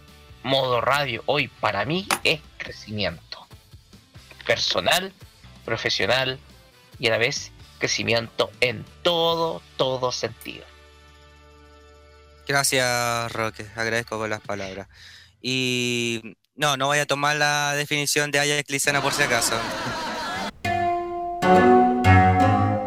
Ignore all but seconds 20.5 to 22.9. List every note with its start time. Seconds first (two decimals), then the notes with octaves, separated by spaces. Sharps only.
20.65 F4
21.42 D3 F#3
21.55 B3 F#4
22.04 F#2
22.40 G#2 C4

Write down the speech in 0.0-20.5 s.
modo radio hoy para mí es crecimiento. Personal, profesional y a la vez crecimiento en todo, todo sentido. Gracias, Roque. Agradezco con las palabras. Y no, no voy a tomar la definición de Ajax Licena por si acaso.